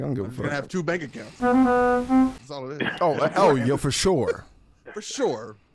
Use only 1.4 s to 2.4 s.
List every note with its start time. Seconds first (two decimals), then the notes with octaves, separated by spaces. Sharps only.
1.42 B3
1.54 C4
1.64 B3
2.10 C4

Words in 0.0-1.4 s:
I don't give a You're gonna have two bank accounts.